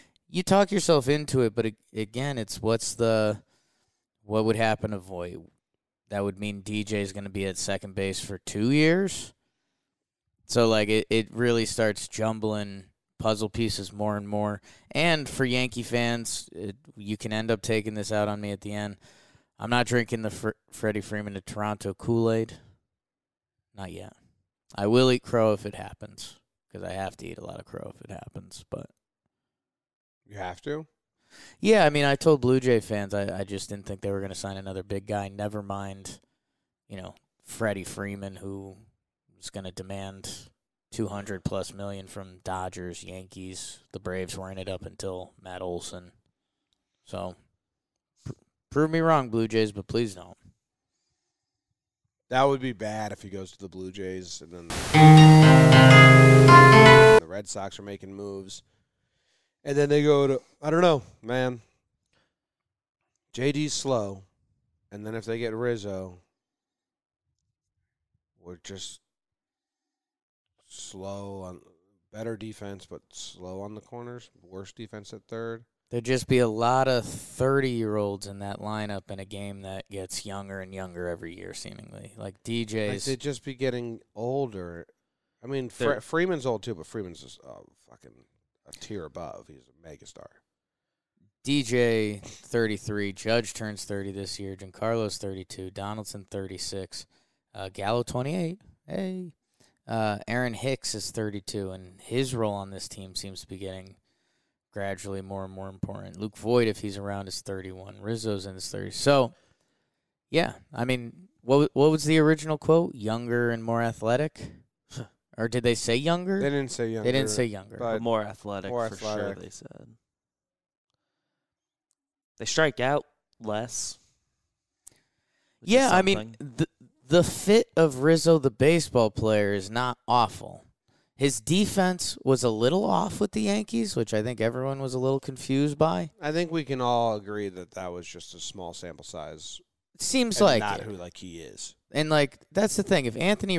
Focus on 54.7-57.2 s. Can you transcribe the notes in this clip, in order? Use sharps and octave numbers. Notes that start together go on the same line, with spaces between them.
D#3
A#5
C3
C3
G#4
F4
A3
B4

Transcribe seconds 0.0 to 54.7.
you talk yourself into it, but again, it's what's the what would happen to Voit? That would mean DJ is going to be at second base for two years. So like it, it really starts jumbling puzzle pieces more and more. And for Yankee fans, it, you can end up taking this out on me at the end. I'm not drinking the Fr- Freddie Freeman to Toronto Kool Aid. Not yet. I will eat crow if it happens because I have to eat a lot of crow if it happens. But You have to. yeah, I mean, I told Blue Jay fans I, I just didn't think they were going to sign another big guy. Never mind, you know, Freddie Freeman, who was going to demand 200 plus million from Dodgers, Yankees. The Braves were in it up until Matt Olson. So pr- prove me wrong, Blue Jays, but please don't. That would be bad if he goes to the Blue Jays, and then